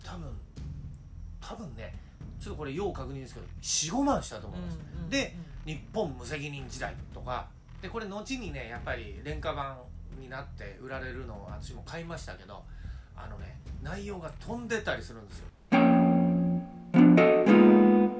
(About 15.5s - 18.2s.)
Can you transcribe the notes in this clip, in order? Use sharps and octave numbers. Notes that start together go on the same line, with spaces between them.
F2 A#3 C#4 C#5 G5
F3 B3 D4
F#4 A4 D#5
G#3 A#3 B3 C#4 D#4 F4